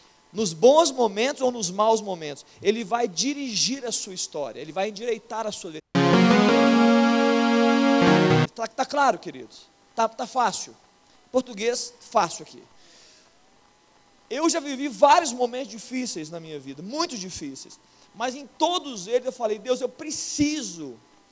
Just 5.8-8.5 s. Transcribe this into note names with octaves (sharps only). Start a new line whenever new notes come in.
C#3 F3
F#3 A#3
G#3 B3
A#3 C#4
F3
D#3 F#3
B2 D#3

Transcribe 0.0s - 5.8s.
nos bons momentos ou nos maus momentos, Ele vai dirigir a sua história, Ele vai endireitar a sua vida.